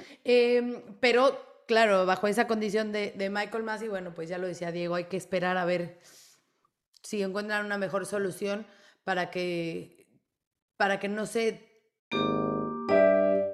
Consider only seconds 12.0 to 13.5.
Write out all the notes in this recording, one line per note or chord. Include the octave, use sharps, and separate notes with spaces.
G#1 A#3 G4 D6
G2 G4 D5 E5